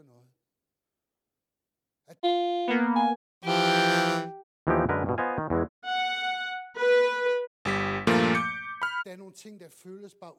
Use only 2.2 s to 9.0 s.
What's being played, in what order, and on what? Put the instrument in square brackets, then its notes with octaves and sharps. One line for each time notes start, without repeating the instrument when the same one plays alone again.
[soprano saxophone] F4
[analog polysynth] A#3 B3
[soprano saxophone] G#5
[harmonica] E3 F3 [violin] G4
[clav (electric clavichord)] D#2 E3 F3 B3 D#4 G4
F#2 D3 G#3 A#4 B4
G2 B2
B3 F4 C5 D#5 F5 G#5
D#3
E2 E3 G#3
[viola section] F#5
B4
[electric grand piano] G1 G3 B6
G2 A#2 F3 A3 A#3
D6 G6 C#7
B5 F6